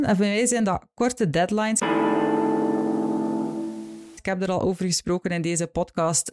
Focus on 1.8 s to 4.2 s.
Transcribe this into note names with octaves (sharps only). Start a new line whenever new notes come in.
A2 D3 D#3 D4 G#4 B5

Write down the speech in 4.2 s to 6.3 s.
Ik heb er al over gesproken in deze podcast.